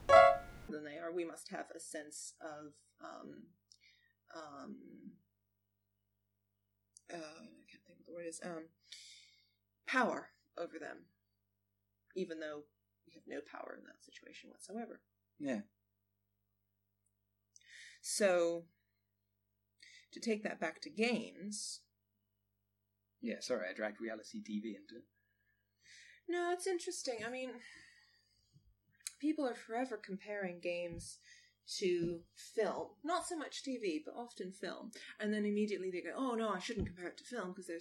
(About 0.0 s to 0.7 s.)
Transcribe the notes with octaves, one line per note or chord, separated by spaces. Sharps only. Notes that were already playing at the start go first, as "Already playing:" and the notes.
C#5 E5 F5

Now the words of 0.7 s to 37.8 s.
than they are, we must have a sense of, um, um, uh, I can't think what the word is, um, power over them, even though we have no power in that situation whatsoever. Yeah, So, to take that back to games, yeah. Sorry, I dragged reality TV into it. No, it's interesting. I mean, people are forever comparing games to film. Not so much TV, but often film. And then immediately they go, oh no, I shouldn't compare it to film because they're